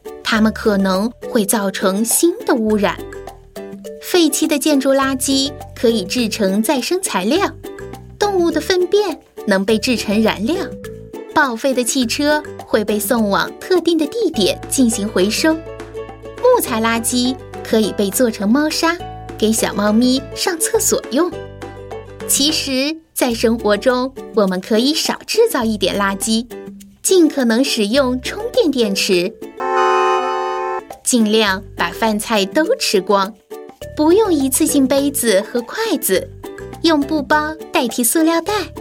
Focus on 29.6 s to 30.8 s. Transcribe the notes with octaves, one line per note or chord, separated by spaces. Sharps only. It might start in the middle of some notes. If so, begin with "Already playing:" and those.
Already playing: C4 F#4 A4
D#6 F#6
C4 F#4 A4